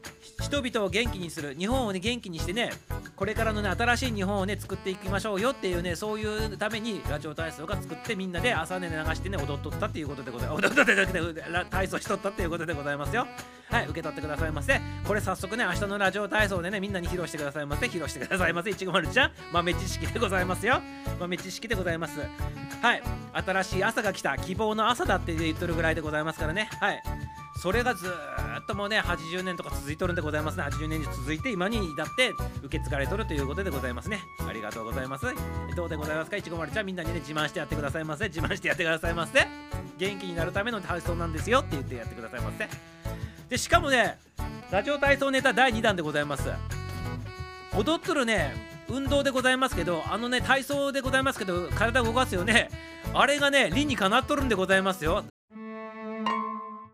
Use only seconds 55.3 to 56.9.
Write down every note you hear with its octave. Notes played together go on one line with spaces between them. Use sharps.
A3
A#5 C6 C#6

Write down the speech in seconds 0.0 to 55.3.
人々を元気にする日本をね元気にしてねこれからのね新しい日本をね作っていきましょうよっていうねそういうためにラジオ体操が作ってみんなで朝ね流してね踊っとったっていうことでございます。踊っとったじゃなくて体操しとったっていうことでございますよ。はい受け取ってくださいませ。これ早速ね明日のラジオ体操でねみんなに披露してくださいませ。披露してくださいませ。いちごまるちゃん豆知識でございますよ。豆知識でございます。はい新しい朝が来た。希望の朝だって言っとるぐらいでございますからね。はい。それがずっともうね80年とか続いとるんでございますね。80年以上続いて今に至って 受け継がれとるということでございますね。ありがとうございます。どうでございますか？いちごまるちゃん。みんなにね自慢してやってくださいませ。自慢してやってくださいませ。元気になるための体操なんですよ。って言ってやってくださいませ。でしかもね ラジオ体操ネタ第2弾でございます。踊っとるね運動でございますけどあのね体操でございますけど体動かすよね。あれがね理にかなっとるんでございますよ。